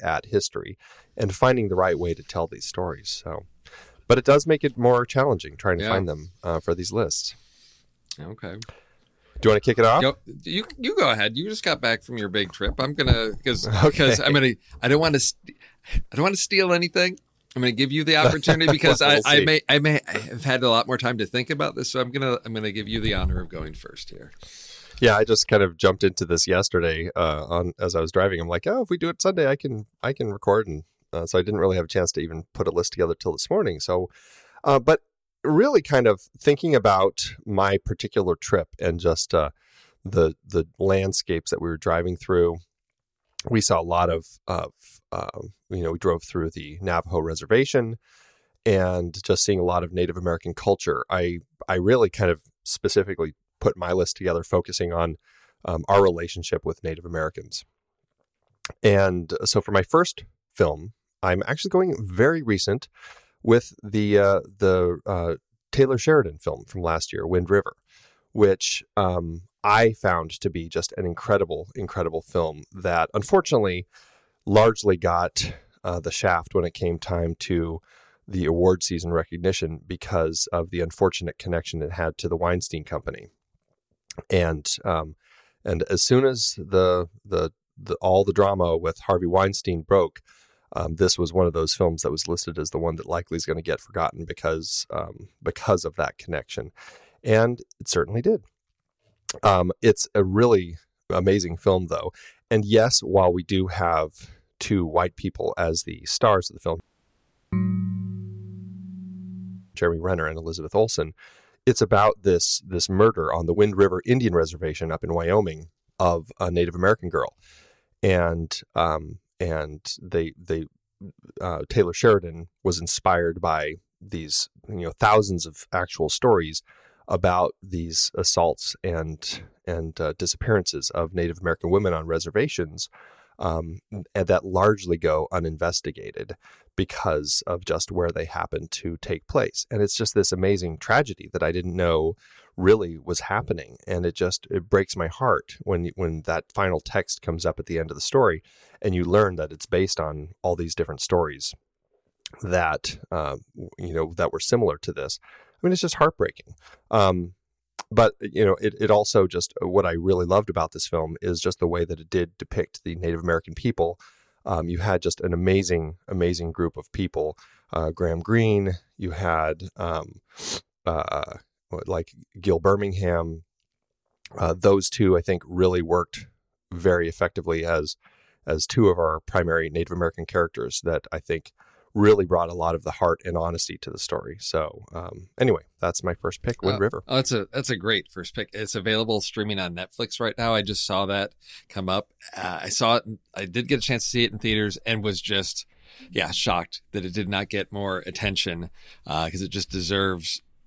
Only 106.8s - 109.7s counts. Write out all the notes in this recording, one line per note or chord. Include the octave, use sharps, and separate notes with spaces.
G#2 F#3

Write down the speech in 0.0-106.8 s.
at history and finding the right way to tell these stories. So, but it does make it more challenging trying to Yeah. find them uh, for these lists. Okay. Do you want to kick it off? Go, you you go ahead. You just got back from your big trip. I'm gonna because Okay. because I'm gonna. I don't want to. St- I don't want to steal anything. I'm gonna give you the opportunity because I, We'll I see. may I may have had a lot more time to think about this. So I'm gonna I'm gonna give you the honor of going first here. Yeah, I just kind of jumped into this yesterday uh, on as I was driving. I'm like, oh, if we do it Sunday, I can I can record, and uh, so I didn't really have a chance to even put a list together till this morning. So, uh, but really, kind of thinking about my particular trip and just uh, the the landscapes that we were driving through. We saw a lot of of um, you know we drove through the Navajo reservation and just seeing a lot of Native American culture. I I really kind of specifically put my list together focusing on um, our relationship with Native Americans. And so for my first film, I'm actually going very recent with the uh, the uh, Taylor Sheridan film from last year, Wind River, which um, I found to be just an incredible, incredible film that unfortunately largely got uh, the shaft when it came time to the award season recognition because of the unfortunate connection it had to the Weinstein Company. And um, and as soon as the, the the all the drama with Harvey Weinstein broke, um, this was one of those films that was listed as the one that likely is going to get forgotten because um, because of that connection, and it certainly did. Um, it's a really amazing film, though, and yes, while we do have two white people as the stars of the film,